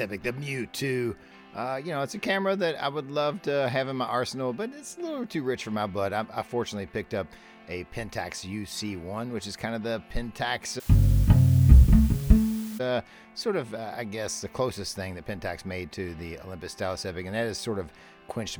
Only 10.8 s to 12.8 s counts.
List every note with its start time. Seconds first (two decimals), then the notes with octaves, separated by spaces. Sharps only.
10.89 G1 C#3
11.28 F#2 C3
11.69 D1 C2
11.88 C2 A3
12.10 C#3
12.30 A3